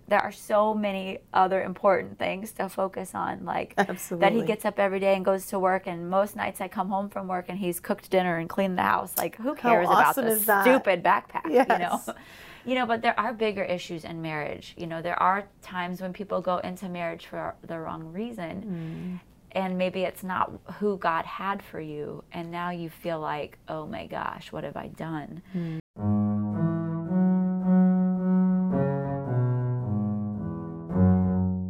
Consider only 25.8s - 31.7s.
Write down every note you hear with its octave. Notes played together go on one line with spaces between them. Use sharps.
G#2
E3
F#3
F#3
F#3
C#3
B2
G#2
E2
F#2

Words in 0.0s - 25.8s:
There are so many other important things to focus on like that he gets up every day and goes to work and most nights i come home from work and he's cooked dinner and cleaned the house. Like who cares awesome about is this stupid backpack you know? You know but there are bigger issues in marriage. You know there are times when people go into marriage for the wrong reason and maybe it's not who god had for you and now you feel like oh my gosh what have i done?